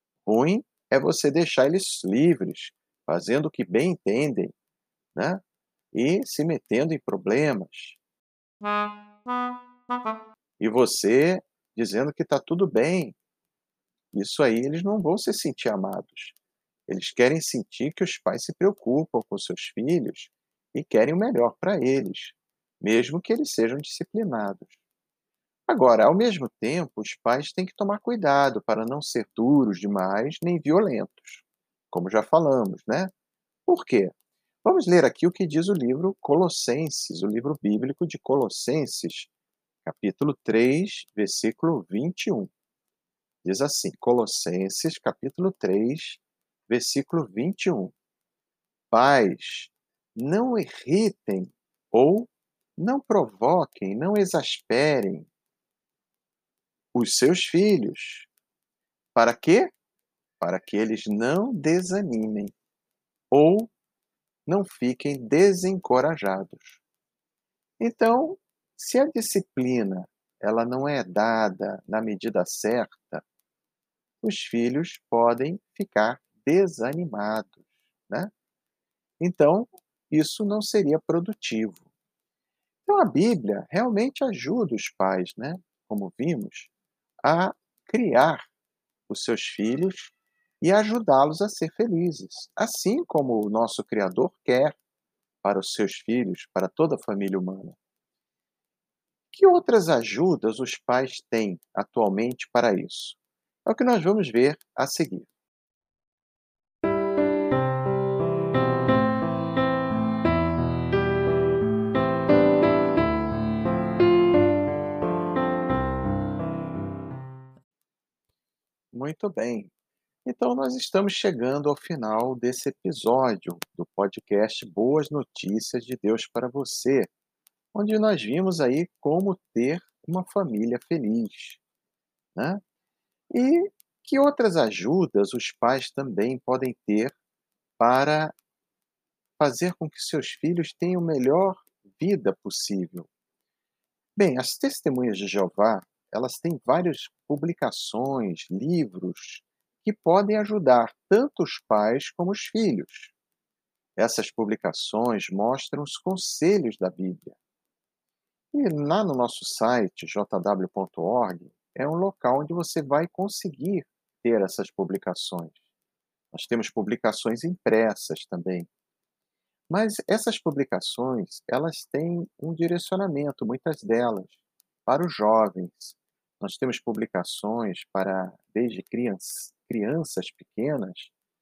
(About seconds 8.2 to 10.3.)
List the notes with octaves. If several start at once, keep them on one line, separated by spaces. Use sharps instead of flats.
G#3
B3
B3
A3